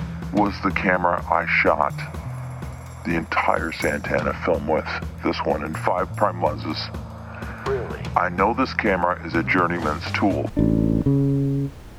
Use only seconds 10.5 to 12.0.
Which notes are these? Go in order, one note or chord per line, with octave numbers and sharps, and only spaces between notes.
A1 D4
C#3